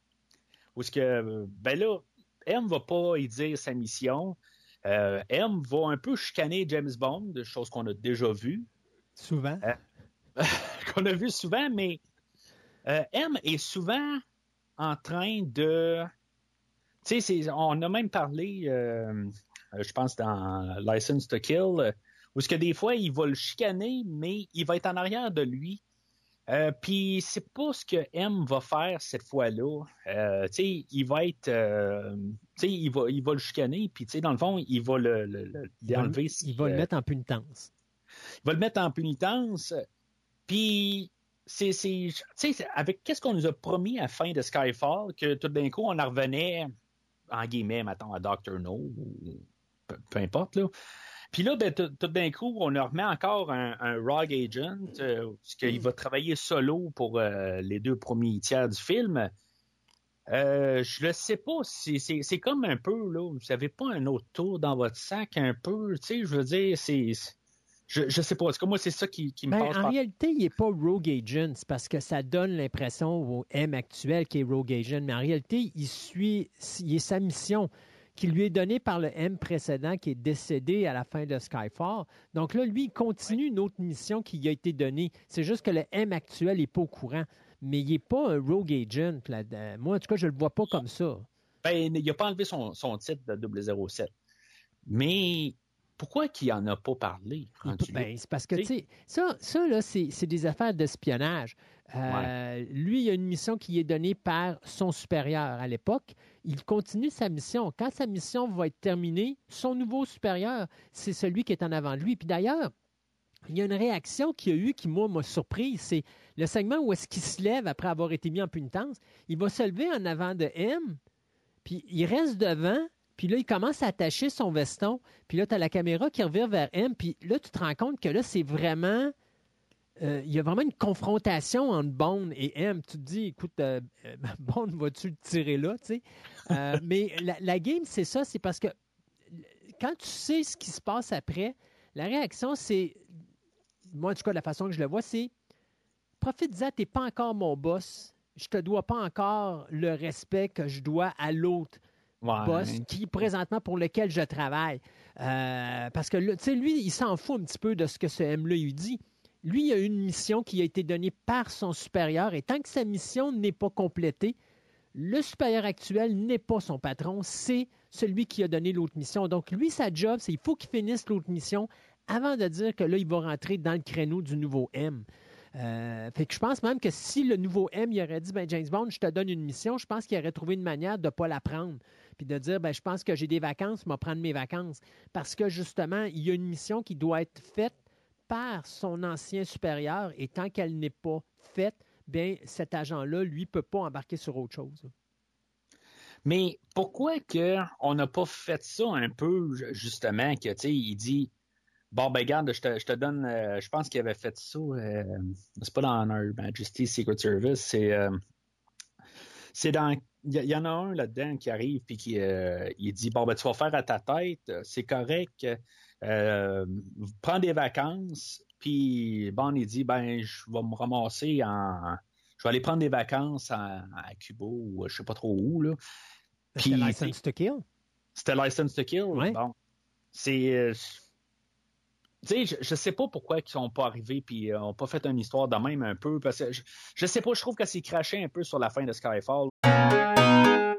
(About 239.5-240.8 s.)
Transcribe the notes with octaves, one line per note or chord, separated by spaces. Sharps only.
B2 A#3 C#4
G#3
B2 B3 D#4
G#3